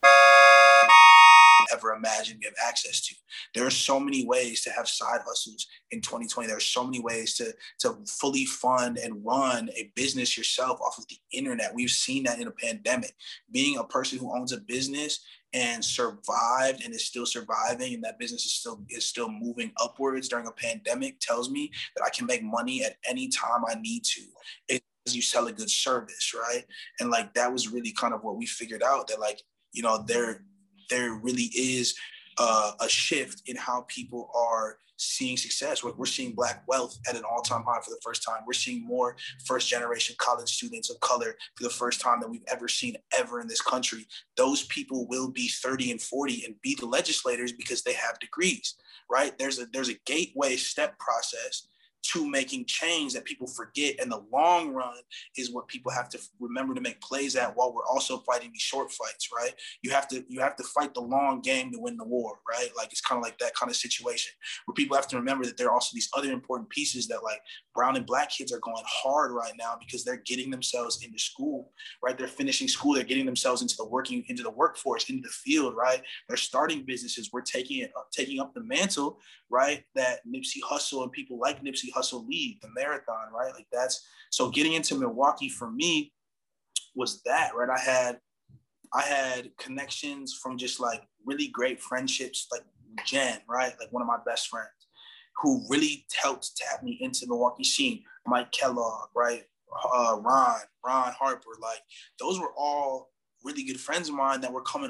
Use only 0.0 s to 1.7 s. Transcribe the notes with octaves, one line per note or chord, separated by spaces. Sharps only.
C#5 F5 D#6
A#5 C#6 D#6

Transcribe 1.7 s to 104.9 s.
ever imagined we have access to. There are so many ways to have side hustles in 2020. There are so many ways to, to fully fund and run a business yourself off of the internet. We've seen that in a pandemic. Being a person who owns a business and survived and is still surviving and that business is still is still moving upwards during a pandemic tells me that I can make money at any time I need to. You sell a good service, right? And like that was really kind of what we figured out that like you know there there really is uh, a shift in how people are seeing success. We're, we're seeing black wealth at an all-time high for the first time. We're seeing more first-generation college students of color for the first time that we've ever seen ever in this country. Those people will be 30 and 40 and be the legislators because they have degrees, right? There's a there's a gateway step process to making change that people forget. And the long run is what people have to remember to make plays at while we're also fighting these short fights, right? You have to you have to fight the long game to win the war, right? Like it's kind of like that kind of situation where people have to remember that there are also these other important pieces that like brown and black kids are going hard right now because they're getting themselves into school, right? They're finishing school, they're getting themselves into the working into the workforce, into the field, right? They're starting businesses. We're taking it up, taking up the mantle, right? That Nipsey Hussle and people like Nipsey Hussle lead the marathon, right? Like that's so getting into Milwaukee for me was that, right? I had I had connections from just like really great friendships, like Jen, right? Like one of my best friends who really helped tap me into Milwaukee scene. Mike Kellogg, right? Uh, Ron, Ron Harper, like those were all really good friends of mine that were coming